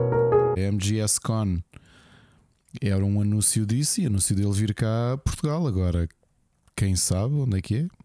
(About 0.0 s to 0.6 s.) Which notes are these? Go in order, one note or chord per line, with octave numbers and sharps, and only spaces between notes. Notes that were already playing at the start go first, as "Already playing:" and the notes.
Already playing: B2 A#4 B4 C#5
A#4
G#4